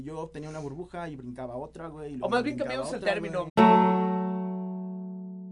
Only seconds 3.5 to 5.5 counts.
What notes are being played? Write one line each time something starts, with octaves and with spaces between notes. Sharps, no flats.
F#3 A3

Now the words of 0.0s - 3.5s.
Yo tenía una burbuja y brincaba otra, güey. O más bien cambiamos el término, güey.